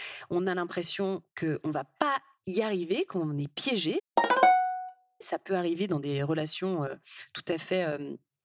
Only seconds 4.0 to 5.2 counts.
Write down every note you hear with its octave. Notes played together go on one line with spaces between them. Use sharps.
A#5
A#4
B4
C5
F#5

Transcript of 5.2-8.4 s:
Ça peut arriver dans des relations euh, tout à fait